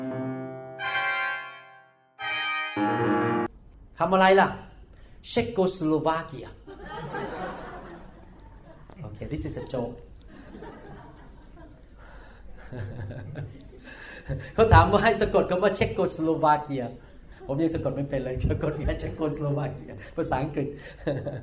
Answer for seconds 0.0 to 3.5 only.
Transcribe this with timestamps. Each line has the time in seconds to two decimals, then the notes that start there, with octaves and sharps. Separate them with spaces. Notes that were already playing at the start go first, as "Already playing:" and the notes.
Already playing: C3
0.11 C3
0.80 C#4 F4 C5 G5
2.18 D#4 G#4 D#5 G5
2.76 G#2
2.88 A#2
2.98 A#2
3.04 G#2
3.21 A#2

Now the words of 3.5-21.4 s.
คำอะไรล่ะเชโกสโลวาเกีย Okay this is a joke เขาถามว่าให้สะกดคำว่าเชโกสโลวาเกียผมยังสะกดไม่เป็นเลยสะกดแค่เชโกสโลวาเกีย ภาษาอังกฤษ